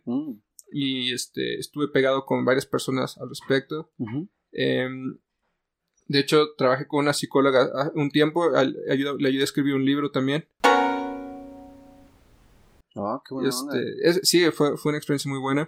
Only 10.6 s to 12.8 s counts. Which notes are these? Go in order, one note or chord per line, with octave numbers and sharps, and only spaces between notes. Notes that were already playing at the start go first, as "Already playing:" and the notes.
B3 C#4 F#4 A#4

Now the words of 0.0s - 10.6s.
Mm. Y este, estuve pegado con varias personas al respecto. De hecho, trabajé con una psicóloga un tiempo, le ayudé a escribir un libro también.